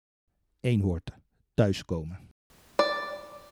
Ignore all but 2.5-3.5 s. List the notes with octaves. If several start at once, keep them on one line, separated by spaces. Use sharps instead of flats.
D5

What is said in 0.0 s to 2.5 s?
Eén woord, thuiskomen.